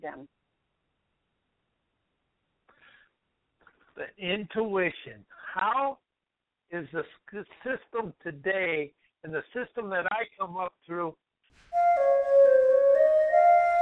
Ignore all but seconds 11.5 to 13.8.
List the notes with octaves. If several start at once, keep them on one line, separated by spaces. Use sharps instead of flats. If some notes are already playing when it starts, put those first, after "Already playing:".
F5
C#5
C#5
C5
C5
C#5
D#5
F5